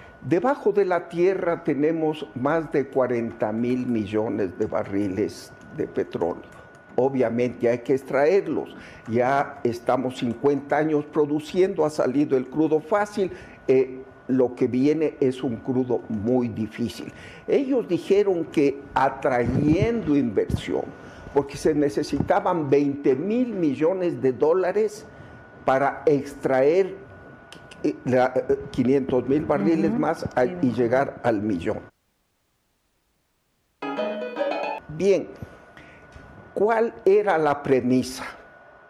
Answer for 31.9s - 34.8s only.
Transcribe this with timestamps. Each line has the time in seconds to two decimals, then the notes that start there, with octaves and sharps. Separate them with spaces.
33.82 D#3 C#4 G#4
33.97 A3 B4 D#5
34.21 B4
34.36 D#4 G4 C#5 D5
34.51 A4 F#5 G#5
34.63 G#5 A5